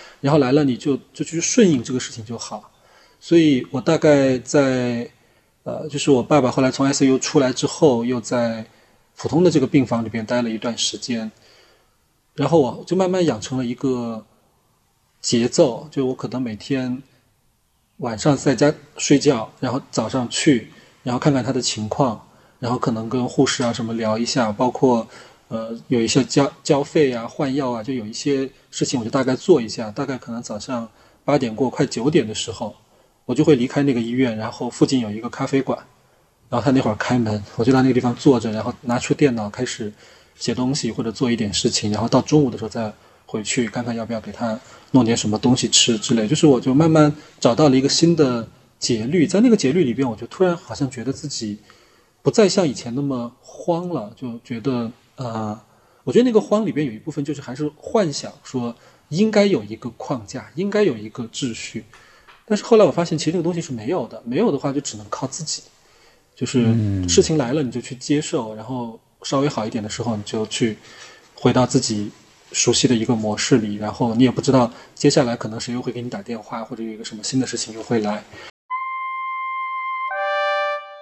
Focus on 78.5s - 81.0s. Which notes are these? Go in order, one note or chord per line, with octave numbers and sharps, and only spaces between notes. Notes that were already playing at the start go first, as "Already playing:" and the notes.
C6
D5 G5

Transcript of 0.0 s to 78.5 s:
然后来了你就就去顺应这个事情就好。所以我大概在 呃，就是我爸爸后来从 ICU 出来之后，又在 普通的这个病房里边待了一段时间，然后我就慢慢养成了一个节奏，就我可能每天晚上在家睡觉，然后早上去，然后看看他的情况，然后可能跟护士啊什么聊一下，包括呃有一些交交费啊、换药啊，就有一些事情我就大概做一下，大概可能早上八点过快九点的时候，我就会离开那个医院，然后附近有一个咖啡馆，然后他那会儿开门，我就在那个地方坐着，然后拿出电脑开始写东西或者做一点事情，然后到中午的时候再回去看看要不要给他弄点什么东西吃之类。就是我就慢慢找到了一个新的节律，在那个节律里边，我就突然好像觉得自己不再像以前那么慌了，就觉得呃，我觉得那个慌里边有一部分就是还是幻想说应该有一个框架，应该有一个秩序。但是后来我发现，其实这个东西是没有的，没有的话就只能靠自己。就是事情来了，你就去接受，然后稍微好一点的时候，你就去回到自己熟悉的一个模式里，然后你也不知道接下来可能谁又会给你打电话，或者有一个什么新的事情又会来，